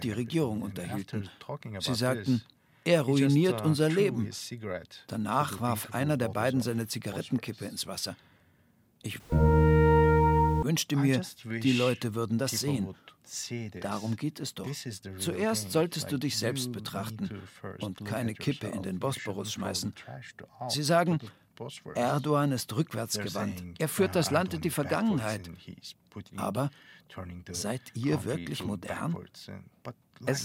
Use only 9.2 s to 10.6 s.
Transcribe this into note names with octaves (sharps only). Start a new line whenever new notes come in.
D#2 A#4